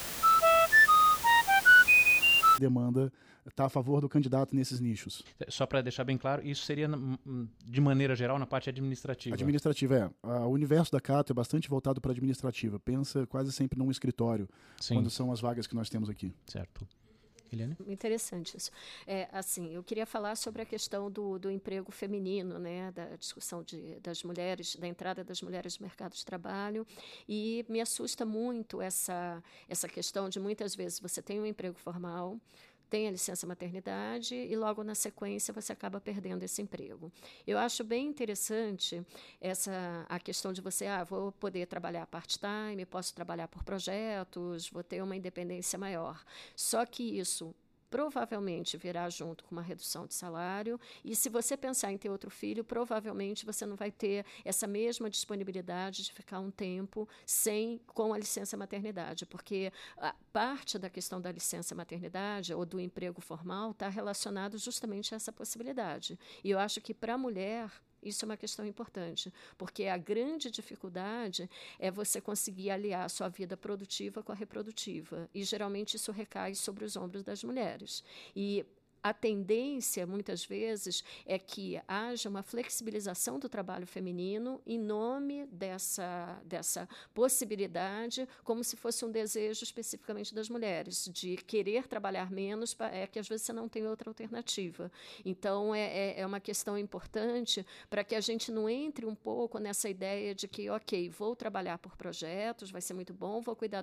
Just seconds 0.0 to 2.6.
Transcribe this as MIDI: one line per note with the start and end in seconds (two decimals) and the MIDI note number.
0.23 0.39 88
0.42 0.65 76
0.72 0.84 93
0.88 1.13 87
1.24 1.40 82
1.48 1.59 79
1.65 1.82 90
1.88 2.04 99
2.05 2.20 99
2.22 2.39 101
2.43 2.53 88